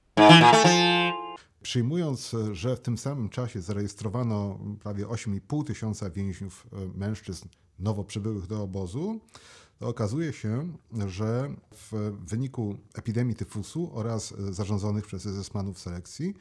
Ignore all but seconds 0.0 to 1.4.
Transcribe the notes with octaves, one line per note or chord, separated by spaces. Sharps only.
G#2
E3
A#2
A3
F3